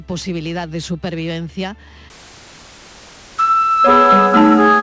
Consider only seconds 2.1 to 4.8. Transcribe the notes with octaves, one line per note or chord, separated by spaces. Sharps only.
E6
B3 G#4 C#5
G3
A3 D#4 A5
G#4